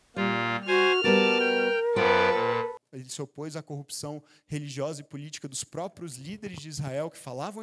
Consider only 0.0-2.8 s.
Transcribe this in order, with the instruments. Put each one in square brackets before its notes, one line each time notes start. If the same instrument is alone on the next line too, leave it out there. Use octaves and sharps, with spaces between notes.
[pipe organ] A#2 F4 [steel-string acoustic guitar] G3
[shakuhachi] F#4 [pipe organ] C5 G#5 [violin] F6
[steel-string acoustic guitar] G3 B3 F#4 [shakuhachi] A#4 [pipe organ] D5 A5
[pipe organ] G5
[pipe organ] F#2 B3 D5 [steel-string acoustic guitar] F4 C5 G5 [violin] A4 B4
[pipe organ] A#2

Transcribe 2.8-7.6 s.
Ele se opôs à corrupção religiosa e política dos próprios líderes de Israel que falavam